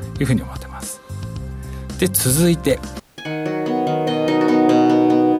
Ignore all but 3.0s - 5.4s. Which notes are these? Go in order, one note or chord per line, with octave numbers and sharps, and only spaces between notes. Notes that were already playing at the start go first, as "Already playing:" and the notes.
G#5
D#3 F#5
F#3
B3
D#3
B2 D#5
F#3 D#4
F#4
B3 D#4
B2
B3
B3